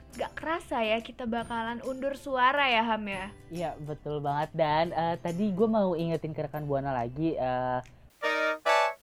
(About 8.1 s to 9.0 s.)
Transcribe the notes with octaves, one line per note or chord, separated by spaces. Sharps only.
D#4 A#4 D5
B4 C#5 D5 E5 G#5 A5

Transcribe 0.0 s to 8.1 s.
gak kerasa ya kita bakalan undur suara ya Ham ya? Iya betul banget. Dan uh, tadi gue mau ingetin ke rekan buana lagi uh,